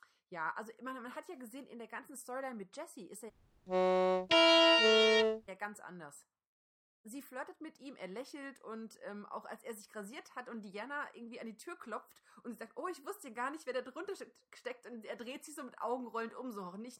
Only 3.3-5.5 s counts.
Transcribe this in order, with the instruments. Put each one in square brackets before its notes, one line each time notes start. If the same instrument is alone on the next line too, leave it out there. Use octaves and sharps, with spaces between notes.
[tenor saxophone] F#3
[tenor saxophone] E4 [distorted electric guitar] A#4
[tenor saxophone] A3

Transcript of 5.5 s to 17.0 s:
ja ganz anders. Sie flirtet mit ihm, er lächelt und ähm, auch als er sich rasiert hat und Diana irgendwie an die Tür klopft und sie sagt, oh, ich wusste gar nicht, wer da drunter ste- steckt und er dreht sich so mit Augen rollend um, so nicht